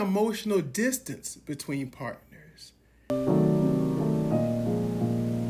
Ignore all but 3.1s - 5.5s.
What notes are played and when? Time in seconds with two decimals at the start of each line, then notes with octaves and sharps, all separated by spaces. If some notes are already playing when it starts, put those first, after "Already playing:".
Already playing: C3 D5
3.27 D#3 F#3 A3
3.61 C3
3.96 D#3 F#3 A3
4.31 A#2 D#5
4.66 F3 G#3
5.01 A#2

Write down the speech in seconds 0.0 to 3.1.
emotional distance between partners.